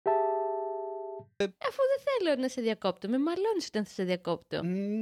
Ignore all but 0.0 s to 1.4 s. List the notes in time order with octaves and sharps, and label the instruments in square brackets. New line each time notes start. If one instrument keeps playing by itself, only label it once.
[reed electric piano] G4 G#4 E5 A5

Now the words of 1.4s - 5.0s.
Αφού δεν θέλω να σε διακόπτω. Με μαλώνεις όταν θα σε διακόπτω.